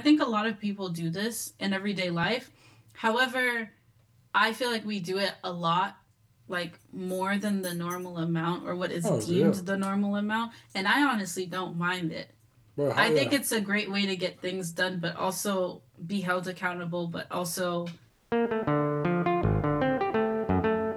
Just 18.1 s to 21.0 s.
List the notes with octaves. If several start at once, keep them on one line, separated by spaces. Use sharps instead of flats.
A#3
A3
D3
F3
F4
G#1
D3
C4
G4
A3
F#2
A3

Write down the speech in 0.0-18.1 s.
think a lot of people do this in everyday life. However, I feel like we do it a lot, like more than the normal amount or what is Oh, deemed yeah. the normal amount. And I honestly don't mind it. Bro, I think it's a great way to get things done, but also be held accountable, but also